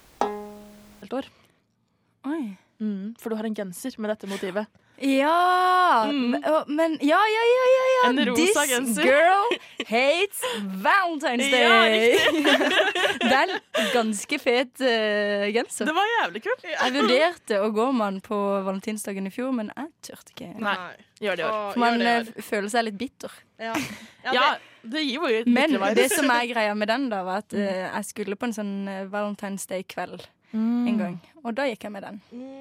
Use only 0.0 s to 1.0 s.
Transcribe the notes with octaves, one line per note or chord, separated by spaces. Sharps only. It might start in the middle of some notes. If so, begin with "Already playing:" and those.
G#3